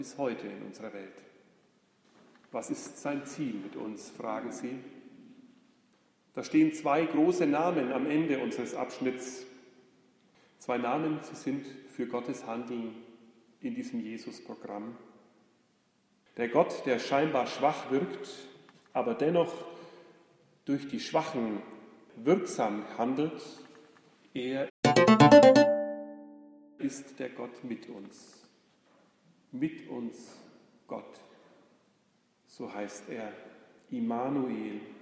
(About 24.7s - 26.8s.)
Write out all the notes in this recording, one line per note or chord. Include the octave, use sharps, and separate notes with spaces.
D3
F3
A3
D3
D4
C4
D4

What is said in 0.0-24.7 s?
bis heute in unserer Welt. Was ist sein Ziel mit uns, fragen Sie. Da stehen zwei große Namen am Ende unseres Abschnitts. Zwei Namen, sie sind für Gottes Handeln in diesem Jesus-Programm. Der Gott, der scheinbar schwach wirkt, aber dennoch durch die Schwachen wirksam handelt, er